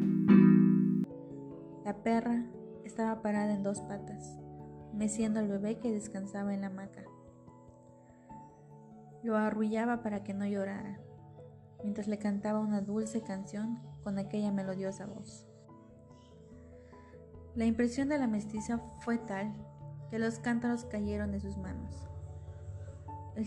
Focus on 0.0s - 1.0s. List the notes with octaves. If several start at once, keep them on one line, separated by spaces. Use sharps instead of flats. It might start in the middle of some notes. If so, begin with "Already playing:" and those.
Already playing: E3 G3 B3 D#4 F#4
E3 G3 B3 D#4 F#4